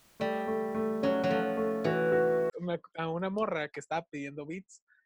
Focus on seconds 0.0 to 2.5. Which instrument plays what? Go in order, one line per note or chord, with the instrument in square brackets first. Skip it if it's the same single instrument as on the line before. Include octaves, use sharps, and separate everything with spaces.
[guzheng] G3 [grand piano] A3
[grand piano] A3
A3
[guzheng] F#3 [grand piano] C#4
[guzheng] F#3
[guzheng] F3 [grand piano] A3
[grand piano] A3
[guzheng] E3 [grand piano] F#4
[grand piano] F#4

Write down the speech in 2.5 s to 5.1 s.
a una morra que estaba pidiendo beats